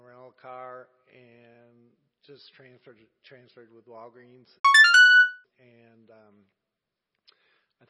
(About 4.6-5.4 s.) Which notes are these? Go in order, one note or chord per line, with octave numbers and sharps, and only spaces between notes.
C#6
A6
F6
F#6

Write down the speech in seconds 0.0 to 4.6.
rental car and just transferred transferred with Walgreens,